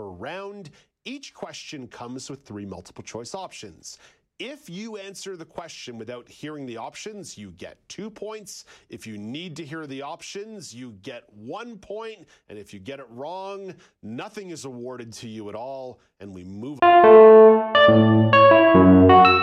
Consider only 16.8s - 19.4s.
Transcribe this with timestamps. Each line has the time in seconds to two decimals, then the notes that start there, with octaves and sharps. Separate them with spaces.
16.82 F4
17.04 A3
17.75 D5
17.88 A2
18.33 C#5
18.51 E4
18.75 F#2
19.09 F#4
19.25 E6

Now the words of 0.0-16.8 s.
round. Each question comes with three multiple choice options. If you answer the question without hearing the options, you get two points. If you need to hear the options, you get one point. And if you get it wrong, nothing is awarded to you at all. And we move